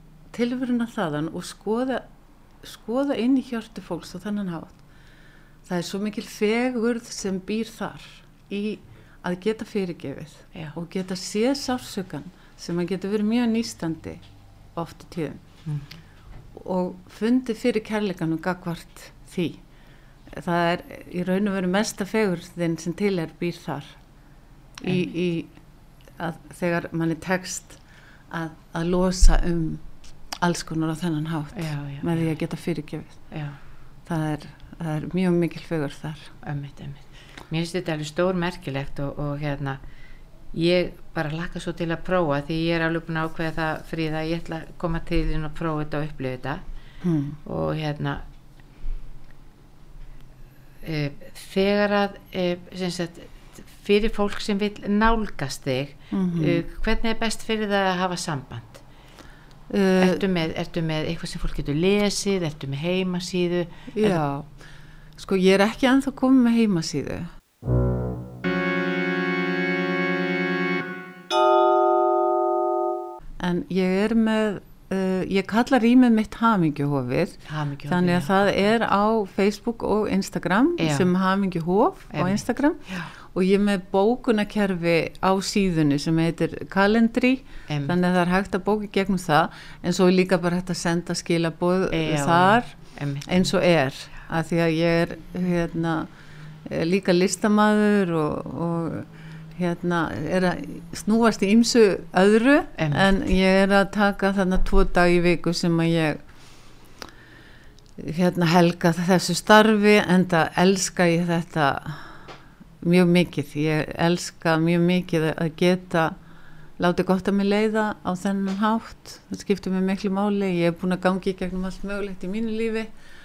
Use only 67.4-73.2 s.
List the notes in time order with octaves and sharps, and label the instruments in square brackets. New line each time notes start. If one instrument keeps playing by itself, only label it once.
[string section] B1
[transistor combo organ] F3 F#3 C#4 F#4
[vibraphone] F4 G4 D#5 F#5 A5 D#6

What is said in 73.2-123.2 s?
en ég er með, uh, ég kalla rýmið mitt hamingjuhofið. Hamingju þannig að það er á Facebook og Instagram Já. sem hamingjuhof á. Instagram. Já. Og ég er með bókunakerfi á síðunni sem heitir Calendry Em, þannig að það er hægt að bóka gegnum það en svo er líka bara hægt að senda skilaboð Já, þar einmitt. eins og er að því að ég er hérna eh, líka listamaður og, og hérna er að snúast í ymsu öðru Einmitt. en ég er að taka þarna tvo dag í viku sem að ég hérna helga þessu starfi en það elska ég þetta mjög mikið. Ég elska mjög mikið að geta látið gott að mig leiða á þennan hátt. Það skiptir mig miklu máli. Ég er búin að gangi í gegnum allt mögulegt í mínu lífi